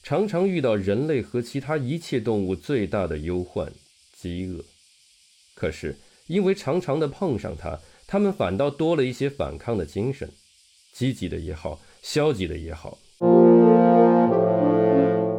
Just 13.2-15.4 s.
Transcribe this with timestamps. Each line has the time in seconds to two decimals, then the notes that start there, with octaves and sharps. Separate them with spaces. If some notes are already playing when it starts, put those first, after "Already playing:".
Already playing: A#2 F3
13.31 G4
13.62 A4
13.94 A#4
14.27 A2 F3 G4
14.59 D4
14.91 C#4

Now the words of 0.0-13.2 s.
常常遇到人类和其他一切动物最大的忧患——饥饿。可是因为常常的碰上他，他们反倒多了一些反抗的精神，积极的也好，消极的也好，